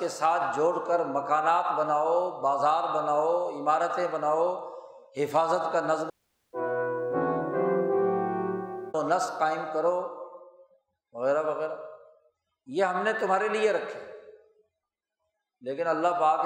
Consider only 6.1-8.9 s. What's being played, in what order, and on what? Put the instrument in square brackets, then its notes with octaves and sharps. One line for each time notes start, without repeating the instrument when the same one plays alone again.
[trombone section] B2 E4 F#4 B4
E2 D3 E3 C4 C#4 F#4
E3 F#3 F4 G4 C5
A2 F#3 F#4 G4